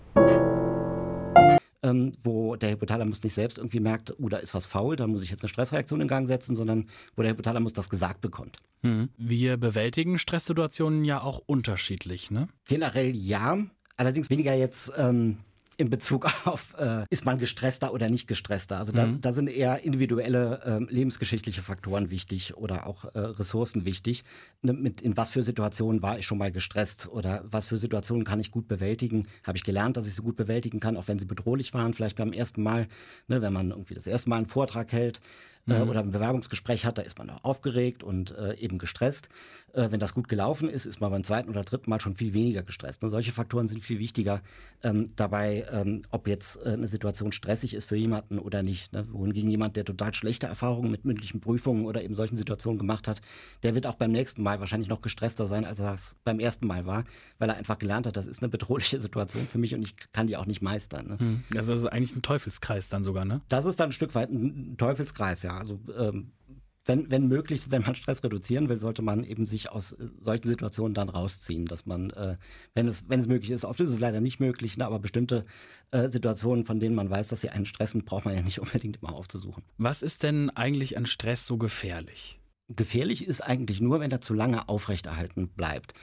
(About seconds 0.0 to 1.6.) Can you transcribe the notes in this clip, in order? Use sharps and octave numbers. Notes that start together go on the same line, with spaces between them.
F1 F2 E3 C#5
D3 F3 F5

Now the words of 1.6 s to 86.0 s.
ähm, wo der Hypothalamus nicht selbst irgendwie merkt, oh, da ist was faul, da muss ich jetzt eine Stressreaktion in Gang setzen, sondern wo der Hypothalamus das gesagt bekommt. Hm. Wir bewältigen Stresssituationen ja auch unterschiedlich, ne? Generell ja, allerdings weniger jetzt ähm, in Bezug auf, äh, ist man gestresster oder nicht gestresster. Also da, mhm. da sind eher individuelle äh, lebensgeschichtliche Faktoren wichtig oder auch äh, Ressourcen wichtig. Ne, mit, in was für Situationen war ich schon mal gestresst oder was für Situationen kann ich gut bewältigen? Habe ich gelernt, dass ich sie gut bewältigen kann, auch wenn sie bedrohlich waren, vielleicht beim ersten Mal, ne, wenn man irgendwie das erste Mal einen Vortrag hält äh, mhm. oder ein Bewerbungsgespräch hat, da ist man auch aufgeregt und äh, eben gestresst. Äh, wenn das gut gelaufen ist, ist man beim zweiten oder dritten Mal schon viel weniger gestresst. Ne? Solche Faktoren sind viel wichtiger ähm, dabei, ähm, ob jetzt äh, eine Situation stressig ist für jemanden oder nicht. Ne? Wohingegen jemand, der total schlechte Erfahrungen mit mündlichen Prüfungen oder eben solchen Situationen gemacht hat, der wird auch beim nächsten Mal wahrscheinlich noch gestresster sein, als er es beim ersten Mal war, weil er einfach gelernt hat, das ist eine bedrohliche Situation für mich und ich kann die auch nicht meistern. Ne? Mhm. Also das ist eigentlich ein Teufelskreis dann sogar, ne? Das ist dann ein Stück weit ein Teufelskreis, ja. Also ähm, wenn, wenn möglich, wenn man Stress reduzieren will, sollte man eben sich aus äh, solchen Situationen dann rausziehen, dass man, äh, wenn es, wenn es möglich ist, oft ist es leider nicht möglich, ne, aber bestimmte äh, Situationen, von denen man weiß, dass sie einen stressen, braucht man ja nicht unbedingt immer aufzusuchen. Was ist denn eigentlich an Stress so gefährlich? Gefährlich ist eigentlich nur, wenn er zu lange aufrechterhalten bleibt.